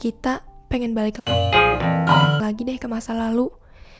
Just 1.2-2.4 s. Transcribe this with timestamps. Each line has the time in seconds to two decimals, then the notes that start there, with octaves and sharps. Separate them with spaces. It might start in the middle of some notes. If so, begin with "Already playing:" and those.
1.27 F#2 A#2 F#7
1.53 B1 F3 G#4
1.80 F2 E3
2.07 D3 A#5 B5 F6
2.20 F#7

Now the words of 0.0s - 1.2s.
kita pengen balik